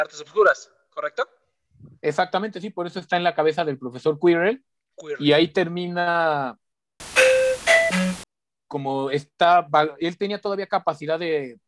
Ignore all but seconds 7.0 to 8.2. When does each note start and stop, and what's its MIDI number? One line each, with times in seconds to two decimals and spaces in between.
7.17 7.52 72
7.67 7.88 76
7.91 8.10 54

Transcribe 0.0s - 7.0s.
artes oscuras, ¿correcto? Exactamente, sí, por eso está en la cabeza del profesor Quirrell. Y ahí termina